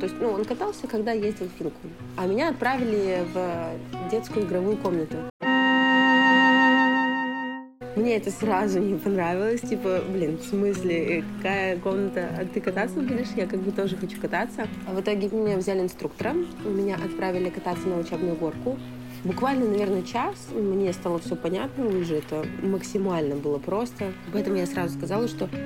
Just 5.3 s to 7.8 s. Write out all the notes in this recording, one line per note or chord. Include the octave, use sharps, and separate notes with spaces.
C4 A#5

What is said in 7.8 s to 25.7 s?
Мне это сразу не понравилось. Типа, блин, в смысле, какая комната? А ты кататься будешь? Я как бы тоже хочу кататься. А в итоге меня взяли инструктора. Меня отправили кататься на учебную горку. Буквально, наверное, час мне стало все понятно, лыжи это максимально было просто. Поэтому я сразу сказала, что